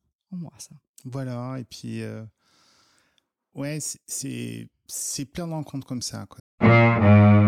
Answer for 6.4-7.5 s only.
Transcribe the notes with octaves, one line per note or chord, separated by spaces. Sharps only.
A#2
G#2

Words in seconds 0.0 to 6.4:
en moi, ça. Voilà, et puis euh, ouais, c'est- c'est plein de rencontres comme ça, quoi.